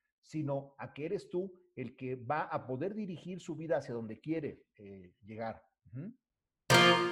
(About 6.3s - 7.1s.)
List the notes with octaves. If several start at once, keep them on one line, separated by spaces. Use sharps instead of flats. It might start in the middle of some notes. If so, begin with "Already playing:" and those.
F3 A#3 F4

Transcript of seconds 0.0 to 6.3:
sino a que eres tú el que va a poder dirigir su vida hacia donde quiere eh, llegar.